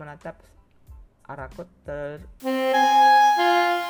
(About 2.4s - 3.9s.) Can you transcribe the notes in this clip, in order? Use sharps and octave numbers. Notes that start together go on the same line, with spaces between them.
C4
G#5
F4